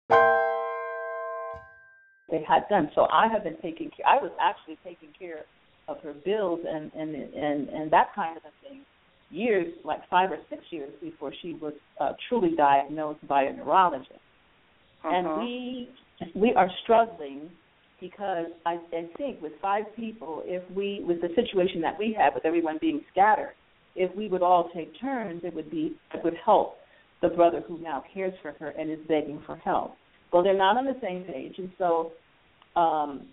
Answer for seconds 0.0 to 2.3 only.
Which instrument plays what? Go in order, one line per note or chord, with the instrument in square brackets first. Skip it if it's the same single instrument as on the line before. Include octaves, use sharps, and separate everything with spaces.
[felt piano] A#4 E5 G5 C6 G6